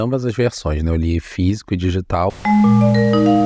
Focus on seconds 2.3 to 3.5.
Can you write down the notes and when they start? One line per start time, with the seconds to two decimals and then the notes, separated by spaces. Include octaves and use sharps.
2.45 G#3
2.64 A#2
2.81 D5
2.95 A#4
3.13 D#4
3.26 F5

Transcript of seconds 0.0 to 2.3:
ambas as versões, né? Eu li físico e digital,